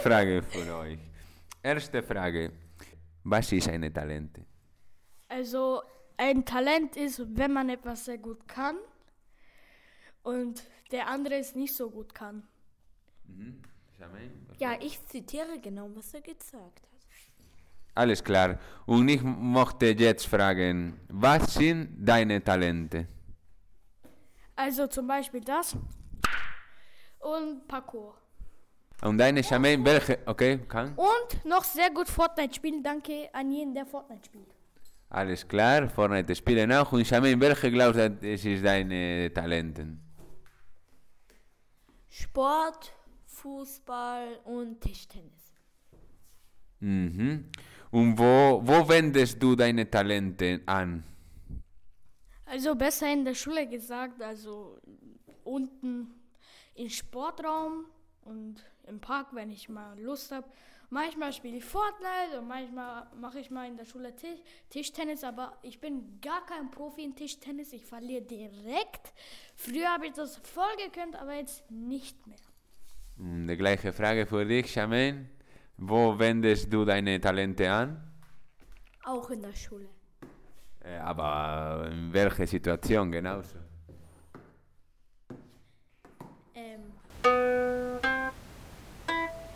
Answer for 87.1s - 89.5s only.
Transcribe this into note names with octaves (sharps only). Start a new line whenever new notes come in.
B3
C4
E4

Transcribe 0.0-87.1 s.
Fragen für euch. Erste Frage. Was ist eine Talente? Also ein Talent ist, wenn man etwas sehr gut kann und der andere es nicht so gut kann. Mhm. Ja, ich zitiere genau, was er gesagt hat. Alles klar. Und ich möchte jetzt fragen, was sind deine Talente? Also zum Beispiel das und Parkour. Und deine Charmaine, welche? Okay, kann? Und noch sehr gut Fortnite spielen. Danke an jeden, der Fortnite spielt. Alles klar, Fortnite spielen auch. Und Charmaine, welche glaubst du, das ist deine Talenten? Sport, Fußball und Tischtennis. Mhm. Und wo, wo wendest du deine Talente an? Also besser in der Schule gesagt, also unten im Sportraum und im Park, wenn ich mal Lust habe. Manchmal spiele ich Fortnite und manchmal mache ich mal in der Schule Tisch, Tischtennis, aber ich bin gar kein Profi in Tischtennis. Ich verliere direkt. Früher habe ich das voll gekannt, aber jetzt nicht mehr. Und Die gleiche Frage für dich, Charmaine. Wo wendest du deine Talente an? Auch in der Schule. Äh, Aber in welcher Situation genauso? Ähm,